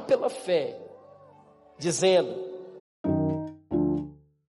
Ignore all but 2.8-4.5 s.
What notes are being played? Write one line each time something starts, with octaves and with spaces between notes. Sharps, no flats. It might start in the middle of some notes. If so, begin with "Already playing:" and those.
F#2 D#3 D#4
D2 D3 F3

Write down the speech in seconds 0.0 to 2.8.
pela fé, dizendo: